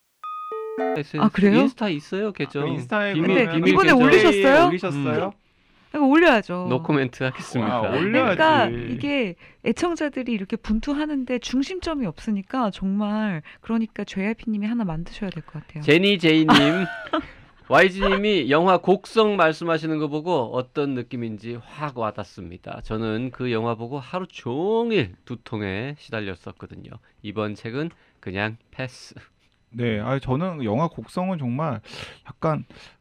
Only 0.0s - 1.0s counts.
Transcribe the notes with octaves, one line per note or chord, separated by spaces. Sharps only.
D#6
A4
C4 A4 E5 F#5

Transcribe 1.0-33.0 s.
SNS 아, 그래요? 인스타 있어요 계정. 그 인스타에 비밀, 근데 비밀 이번에 계정. 올리셨어요? 올리셨어요? 이거 올려야죠. 노코멘트 하겠습니다. 아, 올려야지. 그러니까 이게 애청자들이 이렇게 분투하는데 중심점이 없으니까 정말 그러니까 JYP님이 하나 만드셔야 될 것 같아요. 제니 제이님, YG님이 영화 곡성 말씀하시는 거 보고 어떤 느낌인지 확 와닿습니다. 저는 그 영화 보고 하루 종일 두통에 시달렸었거든요. 이번 책은 그냥 패스. 네, 아 저는 영화 곡성은 정말 약간